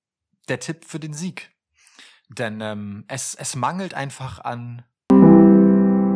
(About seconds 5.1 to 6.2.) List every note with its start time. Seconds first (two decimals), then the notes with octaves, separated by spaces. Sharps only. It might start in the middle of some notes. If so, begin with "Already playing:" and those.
Already playing: G3 C4
5.22 E3